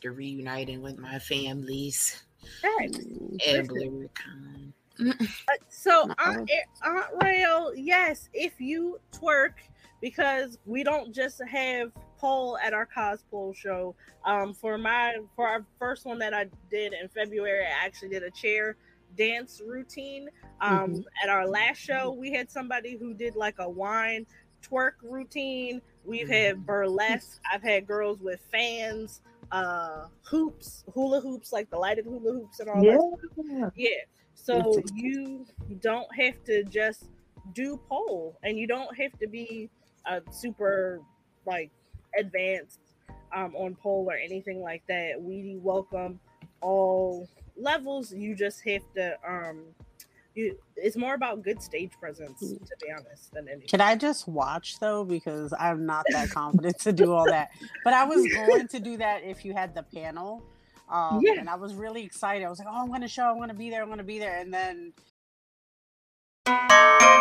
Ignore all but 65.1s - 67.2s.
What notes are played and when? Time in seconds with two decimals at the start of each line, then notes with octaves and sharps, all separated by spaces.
66.46 B3
66.70 D#4 A4 G#5 C6 D6 C#7
67.00 A#3 C5 D#5 D7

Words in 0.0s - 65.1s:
to reuniting with my families Hey, at Listen. BlerdCon. Uh, so No. Aunt, Aunt Rail, yes, if you twerk, because we don't just have poll at our cosplay show. Um, for my for our first one that I did in February, I actually did a chair dance routine. Um, at our last show, we had somebody who did like a wine twerk routine. We've had burlesque. I've had girls with fans, uh, hoops, hula hoops, like the lighted hula hoops and all that Yeah. yeah. So you don't have to just do pole and you don't have to be a super like advanced um, on pole or anything like that. We welcome all levels. You just have to um you it's more about good stage presence to be honest than anything. Can I just watch though? Because I'm not that confident to do all that. But I was going to do that if you had the panel. Um, Yeah. And I was really excited. I was like, oh, I'm going to show, I'm going to be there, I'm going to be there. And then